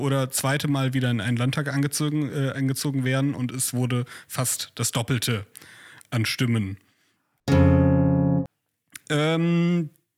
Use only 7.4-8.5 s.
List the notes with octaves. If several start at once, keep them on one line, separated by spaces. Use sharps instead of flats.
F2 C#3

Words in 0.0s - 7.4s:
oder zweite Mal wieder in einen Landtag angezogen, äh, eingezogen wären und es wurde fast das Doppelte an Stimmen.